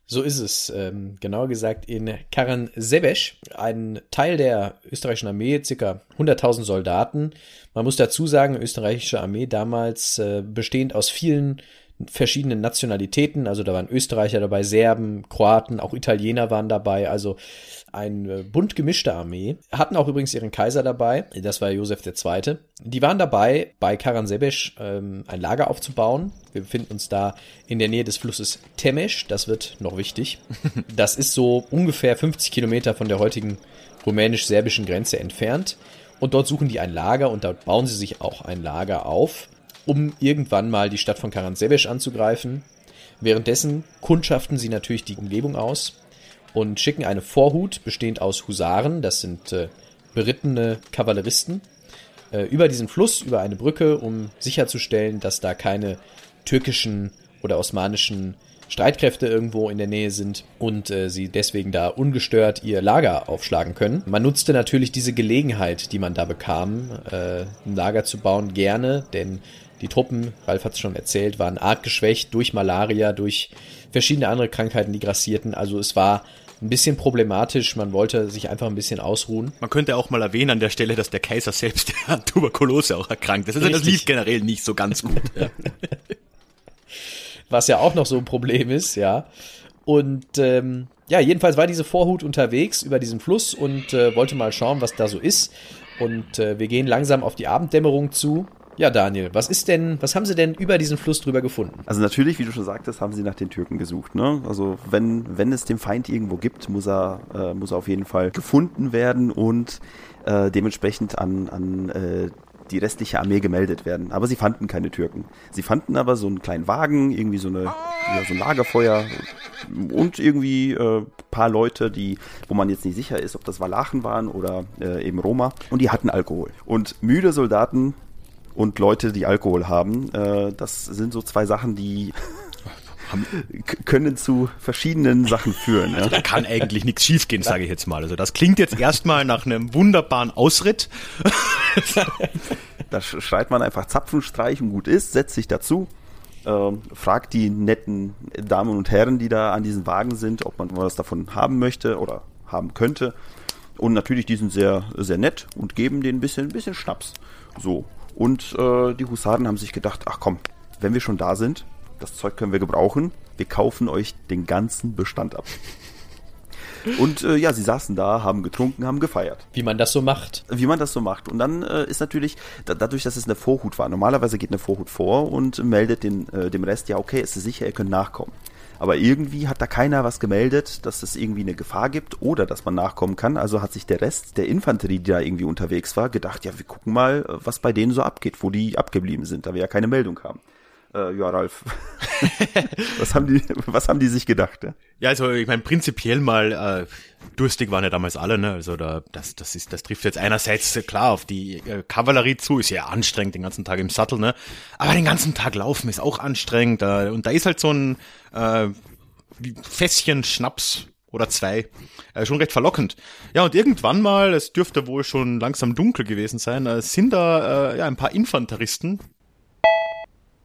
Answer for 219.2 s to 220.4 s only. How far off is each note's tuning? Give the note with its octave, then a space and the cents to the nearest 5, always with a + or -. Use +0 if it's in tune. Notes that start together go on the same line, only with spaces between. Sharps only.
E5 +0 A5 -45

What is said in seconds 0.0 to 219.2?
So ist es. Ähm, genauer gesagt in Karansebeş, ein Teil der österreichischen Armee, circa 100.000 Soldaten. Man muss dazu sagen, österreichische Armee damals äh, bestehend aus vielen verschiedenen Nationalitäten, also da waren Österreicher dabei, Serben, Kroaten, auch Italiener waren dabei, also ein äh, bunt gemischte Armee. Hatten auch übrigens ihren Kaiser dabei, das war Josef II. Die waren dabei, bei Karansebeş ähm, ein Lager aufzubauen. Wir befinden uns da in der Nähe des Flusses Temesch, das wird noch wichtig. Das ist so ungefähr 50 Kilometer von der heutigen rumänisch-serbischen Grenze entfernt. Und dort suchen die ein Lager und dort bauen sie sich auch ein Lager auf um irgendwann mal die Stadt von Karansebeş anzugreifen. Währenddessen kundschaften sie natürlich die Umgebung aus und schicken eine Vorhut, bestehend aus Husaren, das sind äh, berittene Kavalleristen, äh, über diesen Fluss, über eine Brücke, um sicherzustellen, dass da keine türkischen oder osmanischen Streitkräfte irgendwo in der Nähe sind und äh, sie deswegen da ungestört ihr Lager aufschlagen können. Man nutzte natürlich diese Gelegenheit, die man da bekam, äh, ein Lager zu bauen, gerne, denn die Truppen, Ralf hat es schon erzählt, waren arg geschwächt durch Malaria, durch verschiedene andere Krankheiten, die grassierten. Also es war ein bisschen problematisch. Man wollte sich einfach ein bisschen ausruhen. Man könnte auch mal erwähnen an der Stelle, dass der Kaiser selbst an Tuberkulose auch erkrankt ist. Also das lief generell nicht so ganz gut. Ja. Was ja auch noch so ein Problem ist, ja. Und ähm, ja, jedenfalls war diese Vorhut unterwegs über diesen Fluss und äh, wollte mal schauen, was da so ist. Und äh, wir gehen langsam auf die Abenddämmerung zu. Ja, Daniel, was ist denn, was haben Sie denn über diesen Fluss drüber gefunden? Also natürlich, wie du schon sagtest, haben sie nach den Türken gesucht. Ne? Also wenn, wenn es den Feind irgendwo gibt, muss er, äh, muss er auf jeden Fall gefunden werden und äh, dementsprechend an, an äh, die restliche Armee gemeldet werden. Aber sie fanden keine Türken. Sie fanden aber so einen kleinen Wagen, irgendwie so, eine, ja, so ein Lagerfeuer und irgendwie äh, paar Leute, die, wo man jetzt nicht sicher ist, ob das Walachen waren oder äh, eben Roma. Und die hatten Alkohol. Und müde Soldaten und Leute, die Alkohol haben. Äh, das sind so zwei Sachen, die können zu verschiedenen Sachen führen. Also da kann eigentlich nichts schiefgehen, sage ich jetzt mal. Also das klingt jetzt erstmal nach einem wunderbaren Ausritt. da schreit man einfach Zapfenstreich und gut ist, setzt sich dazu, äh, fragt die netten Damen und Herren, die da an diesen Wagen sind, ob man was davon haben möchte oder haben könnte. Und natürlich, die sind sehr, sehr nett und geben denen ein bisschen, ein bisschen Schnaps. So. Und äh, die Husaren haben sich gedacht, ach komm, wenn wir schon da sind, das Zeug können wir gebrauchen, wir kaufen euch den ganzen Bestand ab. Und äh, ja, sie saßen da, haben getrunken, haben gefeiert. Wie man das so macht. Wie man das so macht. Und dann äh, ist natürlich, da, dadurch, dass es eine Vorhut war, normalerweise geht eine Vorhut vor und meldet den, äh, dem Rest, ja, okay, ist sicher, ihr könnt nachkommen. Aber irgendwie hat da keiner was gemeldet, dass es irgendwie eine Gefahr gibt oder dass man nachkommen kann. Also hat sich der Rest der Infanterie, die da irgendwie unterwegs war, gedacht, ja, wir gucken mal, was bei denen so abgeht, wo die abgeblieben sind, da wir ja keine Meldung haben. Äh, ja, Ralf. was haben die, was haben die sich gedacht? Ja, ja also ich meine, prinzipiell mal äh, durstig waren ja damals alle, ne? Also da, das, das ist, das trifft jetzt einerseits klar auf die äh, Kavallerie zu, ist ja anstrengend den ganzen Tag im Sattel, ne? Aber den ganzen Tag laufen ist auch anstrengend. Äh, und da ist halt so ein äh, Fässchen Schnaps oder zwei. Äh, schon recht verlockend. Ja, und irgendwann mal, es dürfte wohl schon langsam dunkel gewesen sein, äh, sind da äh, ja, ein paar Infanteristen,